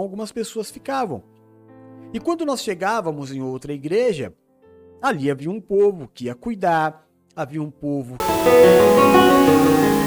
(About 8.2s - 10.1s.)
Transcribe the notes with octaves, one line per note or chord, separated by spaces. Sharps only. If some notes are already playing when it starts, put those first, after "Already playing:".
Already playing: F#3 A4
E4
B3
F#3
G#3
C#4
F#4
C#4
D#3
D#3
G#3